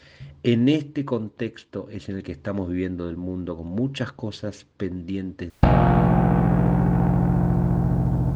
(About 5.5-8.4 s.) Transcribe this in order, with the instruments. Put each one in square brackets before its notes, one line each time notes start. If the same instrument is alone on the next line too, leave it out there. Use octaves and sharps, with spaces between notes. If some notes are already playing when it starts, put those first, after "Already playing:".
[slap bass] F1 A#1 D#2